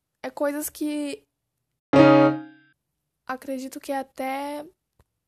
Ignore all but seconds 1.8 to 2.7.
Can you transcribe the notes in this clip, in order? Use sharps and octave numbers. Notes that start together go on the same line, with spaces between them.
C#3 C#4 D#4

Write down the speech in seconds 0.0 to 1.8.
é coisas que